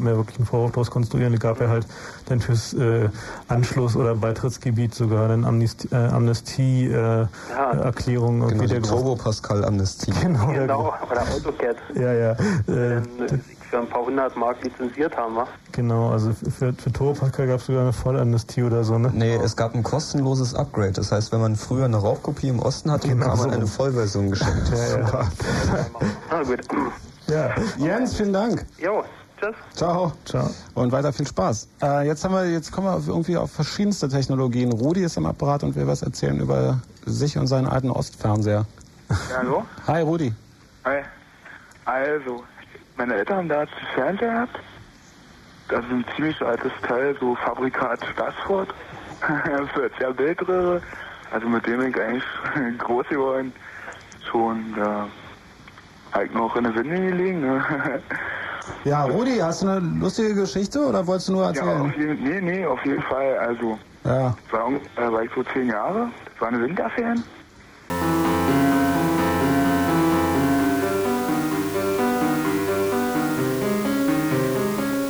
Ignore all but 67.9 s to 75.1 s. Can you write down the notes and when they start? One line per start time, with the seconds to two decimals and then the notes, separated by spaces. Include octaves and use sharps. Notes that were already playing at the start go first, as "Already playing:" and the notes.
Already playing: F2
68.01 E3
68.25 F2
68.48 C#3
68.71 F2
68.95 E3
69.18 F2
69.41 C#3
69.64 F2
69.88 E3
70.12 F2
70.35 C#3
70.58 G2
70.82 G3
71.05 B3
71.28 D#3
71.51 G2
71.74 G3
71.98 B3
72.21 D#3
72.45 G2
72.68 G3
72.92 B3
73.15 D#3
73.38 C3
73.62 G#3
73.85 C#4
74.08 D#3
74.31 C3
74.55 G#3
74.78 C#4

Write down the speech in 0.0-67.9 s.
mehr wirklich einen Vorwurf draus konstruieren. Es gab ja halt dann fürs äh, Anschluss- oder Beitrittsgebiet sogar dann Amnestie, äh, Amnestie äh, Erklärung. Genau, irgendwie die der Gro- Turbo Pascal Amnestie. Genau, Genau, oder AutoCAD. Ja, ja. Äh, sich für ein paar hundert Mark lizenziert haben, wa? genau, also für, für Turbo Pascal gab es sogar eine Vollamnestie oder so, ne? Nee, es gab ein kostenloses Upgrade. Das heißt, wenn man früher eine Raubkopie im Osten hatte, Genau bekam man eine Vollversion geschenkt. Ja, ja. Na gut. Ja. Jens, vielen Dank. Jo, tschüss. Ciao. Ciao. Und weiter viel Spaß. Äh, jetzt haben wir, jetzt kommen wir auf, irgendwie auf verschiedenste Technologien. Rudi ist am Apparat und will was erzählen über sich und seinen alten Ostfernseher. Ja, hallo? Hi, Rudi. Hi. Also, meine Eltern haben da einen Fernseher gehabt. Das ist ein ziemlich altes Teil, so Fabrikat Stassfurt. Für sehr Bildröhre. Also mit dem bin ich eigentlich groß geworden. Schon da halt noch in der Winde gelegen. Ne? Ja, Rudi, hast du eine lustige Geschichte oder wolltest du nur Ja, erzählen? auf jeden, nee, nee, auf jeden Fall. Also, Ja. war, äh, war ich so zehn Jahre. Das war eine Winterferien.